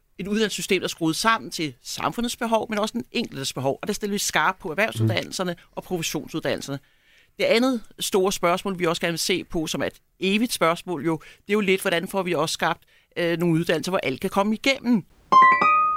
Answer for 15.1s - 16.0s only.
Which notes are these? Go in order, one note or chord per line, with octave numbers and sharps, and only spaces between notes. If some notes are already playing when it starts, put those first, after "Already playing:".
C6
B6
D7
D#6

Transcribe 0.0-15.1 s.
et uddannelsessystem, der er skruet sammen til samfundets behov, men også den enkeltes behov. Og der stiller vi skarpt på erhvervsuddannelserne mm. og professionsuddannelserne. Det andet store spørgsmål, vi også gerne vil se på, som er et evigt spørgsmål jo, det er jo lidt, hvordan får vi også skabt øh, nogle uddannelser, hvor alle kan komme igennem.